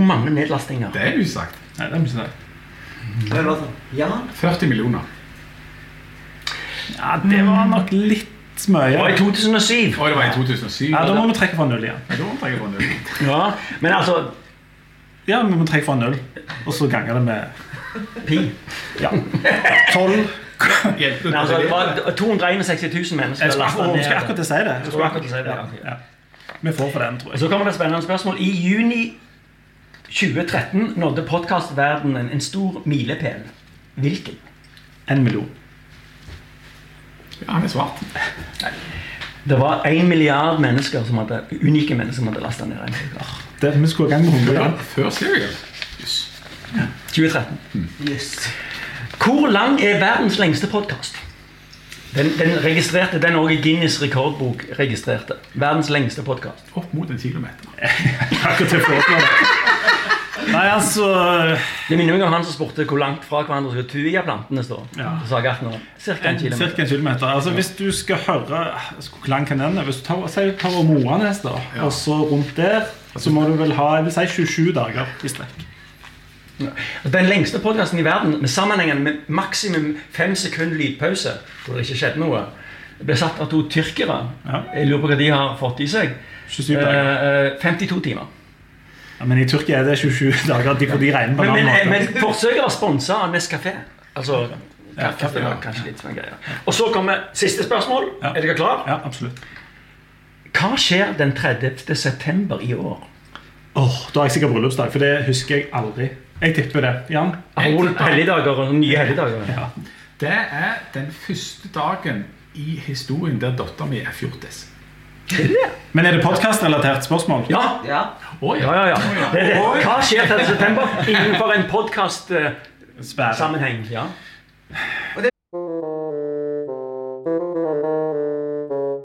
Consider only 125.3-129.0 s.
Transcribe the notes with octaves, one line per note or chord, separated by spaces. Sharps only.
F3
E3
D#3
D3
C3
E3
F3
E3
D#3
D3
D#3
D3
C#3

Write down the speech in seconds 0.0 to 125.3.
mange nedlastinger? Det er usagt. Nei, det er usagt. si. Det var sånn, Ja, 40 millioner. Ja, det var nok litt Det var i 2007. Og det var i 2007. Ja, Da må vi trekke fra null igjen. Ja, da må vi trekke fra null. Ja, men altså Ja, vi må trekke fra null, og så ganger det med Pi. ja, tolv. Hjelper Men altså, det var 261 000 mennesker Jeg skulle akkurat, jeg skulle akkurat til å si det. Jeg Skulle akkurat til å si det, ja, Vi får for den, tror Og jeg. Så kommer det et spennende spørsmål. I juni 2013 nådde podkastverdenen en stor milepæl. Hvilken? En million. Ja, han er svart. Det var én milliard mennesker som hadde, unike mennesker som hadde lasta ned en podcast. Det, vi skulle i gang med 100 igjen. Før Serial. Ja, 2013. Yes. Hvor lang er verdens lengste podkast? Den, den registrerte, den òg i Guinness rekordbok registrerte. Verdens lengste podkast. Opp mot en kilometer. Akkurat det. Nei, altså Det minner meg om han som spurte hvor langt fra hverandre skulle tujaplantene stå. Ja. Cirka en kilometer. Cirka en kilometer. Altså, hvis du skal høre altså, Hvor lang kan den være? Hvis du tar, sier du tar Moanes, da, Ja. og så rundt der, så må du vel ha jeg vil si 27 dager i strekk. Den lengste podkasten i verden med sammenhengen med maksimum fem sekunder lydpause, hvor det ikke skjedde noe, ble satt av to tyrkere. Ja. Jeg lurer på hva de har fått i seg. 27 dager. Eh, eh, 52 timer. Ja, men i Tyrkia er det 27 dager. De, de regner på en annen måte. men forsøket var sponsa av Nescafé. Altså Ja, kaffe, ja. kanskje litt sånn greier. Og så kommer siste spørsmål. Ja. Er dere klar? Ja, absolutt. Hva skjer den 30. september i år? Åh, Da har jeg sikkert bryllupsdag, for det husker jeg aldri. Jeg tipper det. Jan? Helligdager og nye helligdager. Ja. Det er den første dagen i historien der dattera mi er fjortis. Men er det podkastrelatert spørsmål? Ja, Ja. Å ja, ja. ja. Det er det. Hva skjer 30. september innenfor en podkast-sammenheng? Svære. Ja. Og det